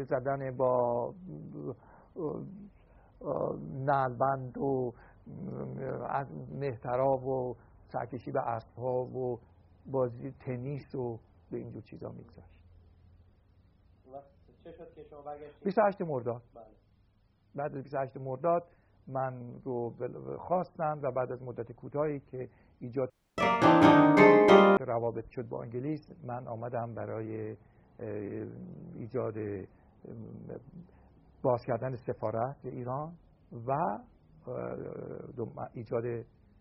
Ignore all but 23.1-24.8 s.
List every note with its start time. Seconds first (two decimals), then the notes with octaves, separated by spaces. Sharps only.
23.38 A#3 D5 E5
23.62 E3 C4 D4 D#4
23.82 D3 D#3 D4 D#4
24.17 G#3 A3 A4 C5
24.48 G3 A#3 F4 D#5